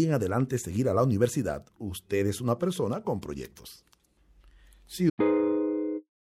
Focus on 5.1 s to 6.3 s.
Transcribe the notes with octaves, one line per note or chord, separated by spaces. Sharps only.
D#4 G#4 B4 C5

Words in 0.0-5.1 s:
en adelante seguir a la universidad, usted es una persona con proyectos. Si